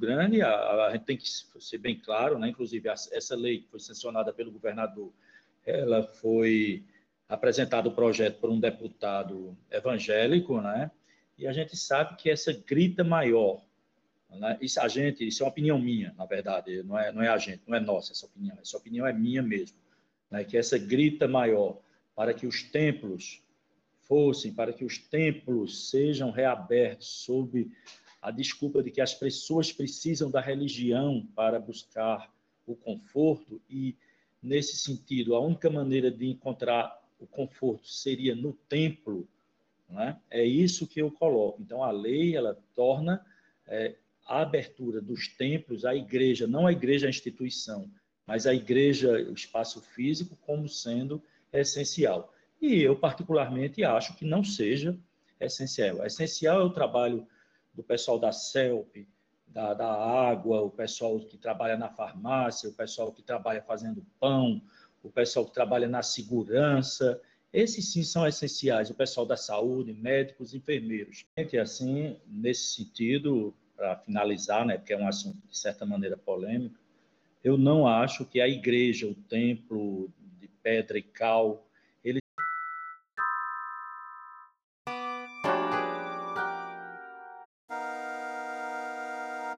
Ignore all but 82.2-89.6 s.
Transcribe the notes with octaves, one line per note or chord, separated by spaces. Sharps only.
E6 F#6 B6
B5 C6 D#6 E6 G6 A6
B3 D6
F3 G3 A3 A#3 C#4 D4 F#4
G4 G#4 B4
G4 A#4 F#5 G5
B3 D#4 A#4 F5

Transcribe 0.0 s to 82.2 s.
grande, a, a, gente tem que ser bem claro, né? inclusive a, essa lei que foi sancionada pelo governador, ela foi apresentado o projeto por um deputado evangélico, né? E a gente sabe que essa grita maior, né? Isso a gente, isso é uma opinião minha, na verdade, não é, não é a gente, não é nossa essa opinião, essa opinião é minha mesmo, né? Que essa grita maior para que os templos fossem, para que os templos sejam reabertos sob a desculpa de que as pessoas precisam da religião para buscar o conforto e nesse sentido a única maneira de encontrar o conforto seria no templo, né? É isso que eu coloco. Então a lei ela torna é, a abertura dos templos, a igreja, não a igreja a instituição, mas a igreja, o espaço físico, como sendo essencial. E eu particularmente acho que não seja essencial. Essencial é o trabalho do pessoal da CELP, da, da água, o pessoal que trabalha na farmácia, o pessoal que trabalha fazendo pão, o pessoal que trabalha na segurança. Esses sim são essenciais, o pessoal da saúde, médicos, enfermeiros. E assim, nesse sentido, para finalizar, né, porque é um assunto de certa maneira polêmico, eu não acho que a igreja, o templo de pedra e cal, ele